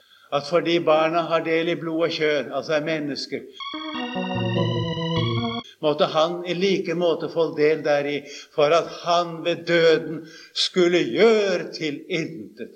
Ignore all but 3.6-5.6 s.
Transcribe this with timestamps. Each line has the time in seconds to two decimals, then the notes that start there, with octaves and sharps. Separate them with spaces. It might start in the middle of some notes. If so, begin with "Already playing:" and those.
Already playing: C#6
3.74 D#4
3.94 B3 A#5
4.15 F#3
4.35 A#2
4.56 E3 B5
4.76 E3
4.97 E3
5.16 A#2 C#6
5.37 A#3